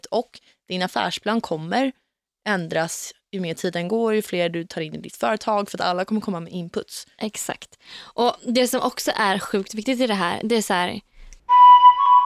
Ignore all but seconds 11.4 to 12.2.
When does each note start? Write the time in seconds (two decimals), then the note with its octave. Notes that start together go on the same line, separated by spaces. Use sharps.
11.49 B5
11.98 C#6
12.06 B5